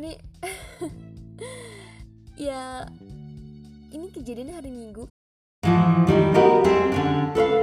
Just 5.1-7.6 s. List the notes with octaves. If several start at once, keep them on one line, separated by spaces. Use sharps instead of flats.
G#2 E3 F3
D#3 G3 D#4 E4
B3 F#4 G4 A#4 D#5 E5
G3 C4 G#4 E5
D3 C#4 D4
A4 B4 C#5 F5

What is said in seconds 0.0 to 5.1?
nih. Ya ini kejadiannya hari minggu